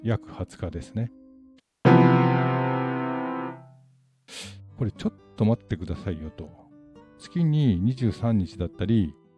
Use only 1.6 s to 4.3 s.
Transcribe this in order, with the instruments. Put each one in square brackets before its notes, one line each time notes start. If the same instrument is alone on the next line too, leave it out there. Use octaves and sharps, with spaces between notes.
[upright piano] C3 E3 F3 B3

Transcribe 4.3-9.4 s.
これちょっと待ってくださいよと。月に23日だったり、